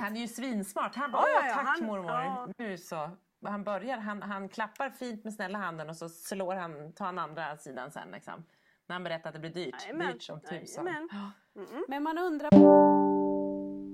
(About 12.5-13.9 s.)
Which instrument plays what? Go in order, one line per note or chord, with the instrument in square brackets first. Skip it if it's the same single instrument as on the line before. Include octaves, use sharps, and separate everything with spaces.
[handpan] G3 D4